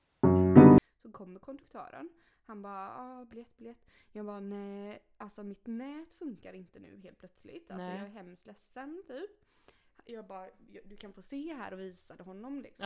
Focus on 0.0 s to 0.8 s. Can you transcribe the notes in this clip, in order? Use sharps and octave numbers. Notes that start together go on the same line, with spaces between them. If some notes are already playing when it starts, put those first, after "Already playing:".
F#2
D3 G3 B3 D#4